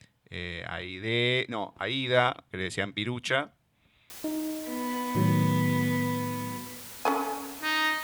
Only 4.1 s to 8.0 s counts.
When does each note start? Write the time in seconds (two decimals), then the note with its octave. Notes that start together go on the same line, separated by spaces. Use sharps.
4.24 D#4
4.68 B3
5.15 A2 D#3 F#3
7.05 C#4 A4 G#5
7.63 D#4